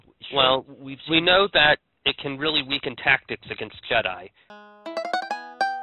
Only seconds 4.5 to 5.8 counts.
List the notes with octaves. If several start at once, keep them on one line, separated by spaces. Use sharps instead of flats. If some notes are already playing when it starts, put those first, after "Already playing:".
Already playing: G#3
E4
E5
F5
F#5
G5
B3 G#5
G5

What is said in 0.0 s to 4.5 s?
sure, Well, we've seen, we know that it can really weaken tactics against Jedi.